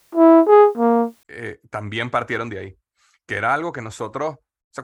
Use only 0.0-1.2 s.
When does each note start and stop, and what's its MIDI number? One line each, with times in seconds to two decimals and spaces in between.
0.15 0.41 64
0.48 0.69 68
0.78 1.06 58